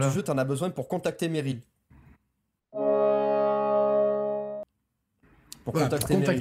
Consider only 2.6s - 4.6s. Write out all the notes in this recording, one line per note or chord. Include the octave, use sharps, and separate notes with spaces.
C#3 G#3 C#4 D#5